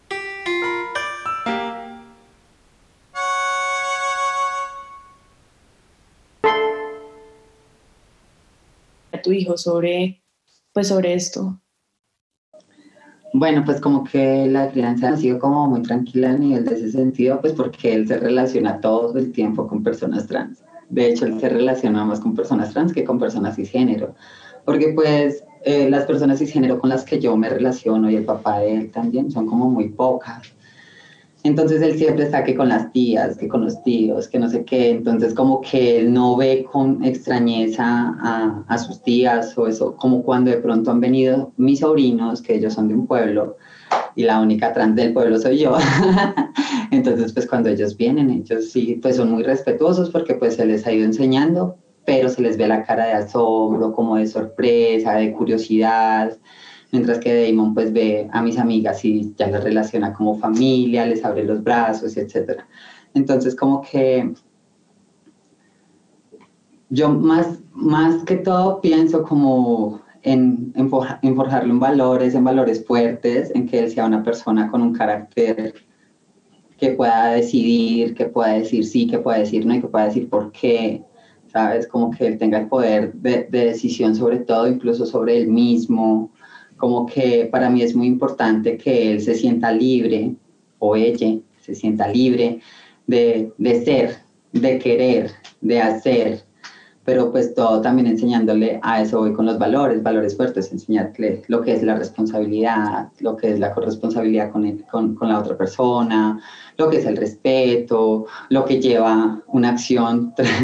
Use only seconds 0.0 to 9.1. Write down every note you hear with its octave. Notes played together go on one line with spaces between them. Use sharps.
G4
F4
A#4 B5
D5 D6 G6
E6
A#3 G4
C#5 F#5
A4 C6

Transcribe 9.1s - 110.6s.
a tu hijo sobre pues sobre esto. Bueno, pues como que la crianza ha sido como muy tranquila a nivel de ese sentido, pues porque él se relaciona todo el tiempo con personas trans. De hecho, él se relaciona más con personas trans que con personas cisgénero, porque pues eh, las personas cisgénero con las que yo me relaciono y el papá de él también son como muy pocas. Entonces él siempre está que con las tías, que con los tíos, que no sé qué. Entonces como que él no ve con extrañeza a, a, sus tías o eso, como cuando de pronto han venido mis sobrinos, que ellos son de un pueblo, y la única trans del pueblo soy yo. Entonces pues cuando ellos vienen, ellos sí, pues son muy respetuosos porque pues se les ha ido enseñando, pero se les ve la cara de asombro, como de sorpresa, de curiosidad mientras que Damon pues ve a mis amigas y ya las relaciona como familia, les abre los brazos, etc. Entonces como que yo más, más que todo pienso como en, en, en forjarlo en valores, en valores fuertes, en que él sea una persona con un carácter que pueda decidir, que pueda decir sí, que pueda decir no y que pueda decir por qué, ¿sabes? Como que él tenga el poder de, de decisión sobre todo, incluso sobre él mismo, como que para mí es muy importante que él se sienta libre o ella se sienta libre de, de ser, de querer, de hacer, pero pues todo también enseñándole a eso voy con los valores, valores fuertes, enseñarle lo que es la responsabilidad, lo que es la corresponsabilidad con, con, con, la otra persona, lo que es el respeto, lo que lleva una acción tras